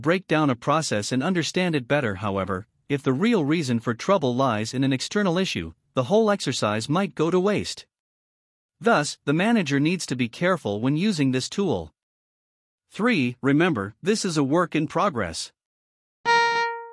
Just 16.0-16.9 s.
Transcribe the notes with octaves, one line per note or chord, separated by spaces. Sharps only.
A#4